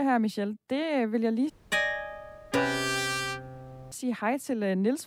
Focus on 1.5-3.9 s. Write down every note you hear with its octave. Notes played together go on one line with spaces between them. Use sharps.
D5 D#5 G#5
C3 C#4 G4 B4